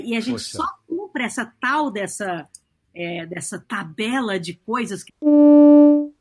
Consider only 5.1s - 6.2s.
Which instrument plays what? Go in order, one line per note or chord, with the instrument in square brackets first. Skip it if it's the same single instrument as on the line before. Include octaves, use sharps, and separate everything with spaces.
[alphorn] D4